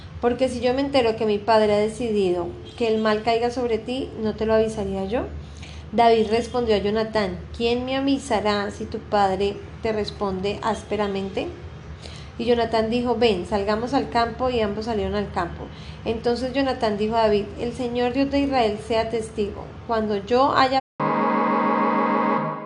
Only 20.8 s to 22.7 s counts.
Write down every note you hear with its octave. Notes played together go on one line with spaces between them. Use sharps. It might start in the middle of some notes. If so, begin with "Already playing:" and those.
D#3 G#3 A#3 C#4 B4 C5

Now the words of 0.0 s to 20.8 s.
porque si yo me entero que mi padre ha decidido que el mal caiga sobre ti, ¿no te lo avisaría yo? David respondió a Jonatán, ¿quién me avisará si tu padre te responde ásperamente? Y Jonatán dijo, ven, salgamos al campo, y ambos salieron al campo. Entonces Jonatán dijo a David, el Señor Dios de Israel sea testigo, cuando yo haya